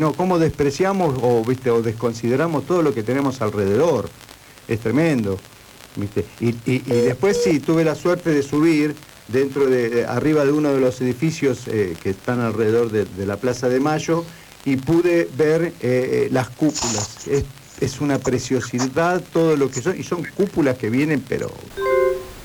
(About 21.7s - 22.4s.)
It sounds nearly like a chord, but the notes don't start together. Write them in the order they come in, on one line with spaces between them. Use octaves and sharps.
G4 C6 C5 F#4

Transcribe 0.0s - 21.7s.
No, cómo despreciamos o, ¿viste? o desconsideramos todo lo que tenemos alrededor. Es tremendo. ¿Viste? Y, y después sí, tuve la suerte de subir dentro de, arriba de uno de los edificios eh, que están alrededor de, la Plaza de Mayo y pude ver eh, eh, las cúpulas. Es, una preciosidad todo lo que son, y son cúpulas que vienen pero